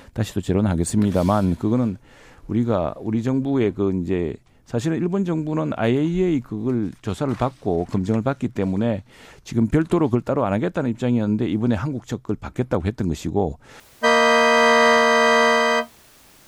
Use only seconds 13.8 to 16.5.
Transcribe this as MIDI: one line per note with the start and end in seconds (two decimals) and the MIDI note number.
14.03 15.79 58
14.03 15.79 75
14.03 15.79 83
14.03 15.79 91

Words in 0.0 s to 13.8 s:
다시 또 재론하겠습니다만 그거는 우리가 우리 정부의 그 이제 사실은 일본 정부는 IAEA 그걸 조사를 받고 검증을 받기 때문에 지금 별도로 그걸 따로 안 하겠다는 입장이었는데 이번에 한국 측 그걸 받겠다고 했던 것이고